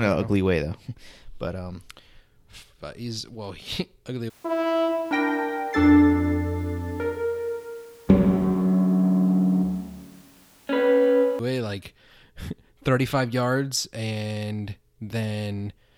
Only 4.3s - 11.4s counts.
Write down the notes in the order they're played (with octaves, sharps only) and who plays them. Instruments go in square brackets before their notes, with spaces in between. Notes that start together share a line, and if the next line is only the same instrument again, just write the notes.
[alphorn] E4
[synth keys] D4 A#4 G5 A#6
F2 D4 A4 A6 C7
A#4
[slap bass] D2 F#3 C#4
[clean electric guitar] C#4 B4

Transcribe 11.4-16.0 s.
way like 35 yards and then